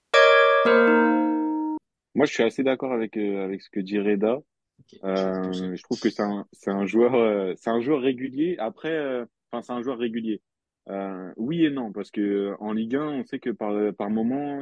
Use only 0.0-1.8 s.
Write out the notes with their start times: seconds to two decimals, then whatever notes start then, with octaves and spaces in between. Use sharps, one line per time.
0.14 A#4 C#5 D#5 D6 G#6 D7
0.65 A#3 A#4 C5
0.87 D#4